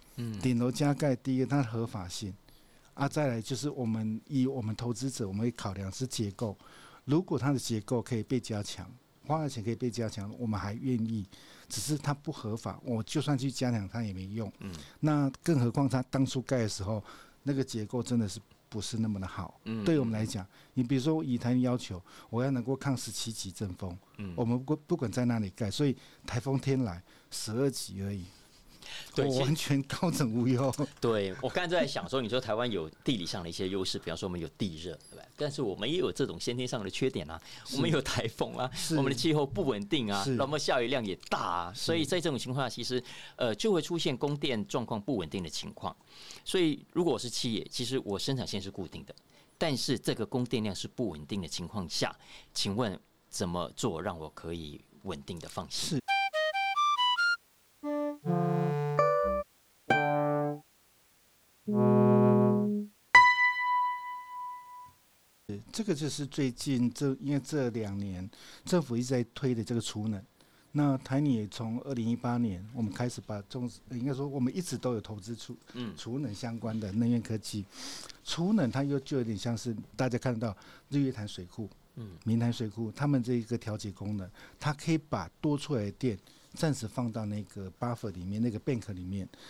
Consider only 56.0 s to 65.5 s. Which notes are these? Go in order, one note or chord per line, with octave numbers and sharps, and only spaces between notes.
G5
D#5
G5
D6
B5
F6
D4 D5
D3 F3
B4 D5
C2
D3 G5
B2 G#3
B5 B6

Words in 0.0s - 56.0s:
嗯。顶楼加盖，第一个它的合法性，啊，再来就是我们以我们投资者，我们会考量是结构，如果它的结构可以被加强，花的钱可以被加强，我们还愿意，只是它不合法，我就算去加强它也没用。嗯那更何况它当初盖的时候，那个结构真的是不是那么的好。嗯，对我们来讲，你比如说以台要求，我要能够抗十七级阵风，嗯，我们不不管在哪里盖，所以台风天来十二级而已，对完全高枕无忧。对我刚才就在想说，你说台湾有地理上的一些优势，比方说我们有地热，对吧？但是我们也有这种先天上的缺点啊，我们有台风啊，我们的气候不稳定啊，那么下雨量也大啊，所以在这种情况下，其实呃就会出现供电状况不稳定的情况。所以如果我是企业，其实我生产线是固定的，但是这个供电量是不稳定的情况下，请问怎么做让我可以稳定的放心？